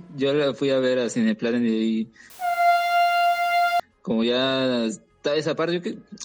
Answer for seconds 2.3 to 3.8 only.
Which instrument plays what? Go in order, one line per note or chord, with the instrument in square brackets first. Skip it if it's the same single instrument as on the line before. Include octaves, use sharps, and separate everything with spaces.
[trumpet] F5